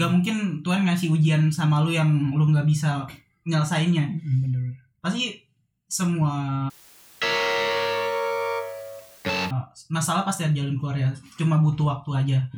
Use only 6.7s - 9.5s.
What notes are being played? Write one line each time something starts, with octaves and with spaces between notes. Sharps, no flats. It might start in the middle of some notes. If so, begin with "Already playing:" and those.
A#4 C#5 E5 C#6 D6
F#2 A4 C#5 A5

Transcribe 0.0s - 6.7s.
nggak mungkin Tuhan ngasih ujian sama lu yang lu nggak bisa nyelesainnya. Mm, bener. Pasti semua